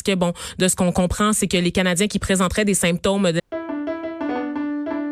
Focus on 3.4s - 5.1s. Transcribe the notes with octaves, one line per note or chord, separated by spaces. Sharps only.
E4
D4
E4
E4
D4
B3
D4
D4
E4
D4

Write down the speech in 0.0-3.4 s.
que, bon, de ce qu'on comprend, c'est que les Canadiens qui présenteraient des symptômes de